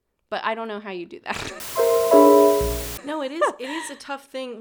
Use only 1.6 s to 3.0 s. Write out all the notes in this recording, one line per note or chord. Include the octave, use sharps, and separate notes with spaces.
A#4 C5 E5 C6
D4 G#4 A#4 C#5 E5 B5
A#1